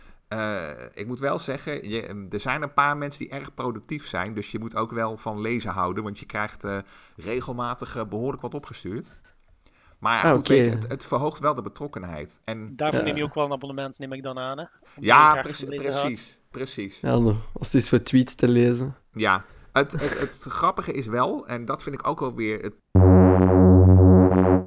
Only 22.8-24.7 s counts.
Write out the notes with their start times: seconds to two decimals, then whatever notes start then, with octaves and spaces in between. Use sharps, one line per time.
22.95 F#2
24.31 F#2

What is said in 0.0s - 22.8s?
uh, ik moet wel zeggen, je, er zijn een paar mensen die erg productief zijn. Dus je moet ook wel van lezen houden. Want je krijgt regelmatig behoorlijk wat opgestuurd. Maar ja, goed, weet je, het, het verhoogt wel de betrokkenheid. En, Daarvoor neem je ook wel een abonnement, neem ik dan aan. Hè? Ja, precies. Precies. Ja, nou, als het is voor tweets te lezen. Ja, het, het, het grappige is wel, en dat vind ik ook wel weer, het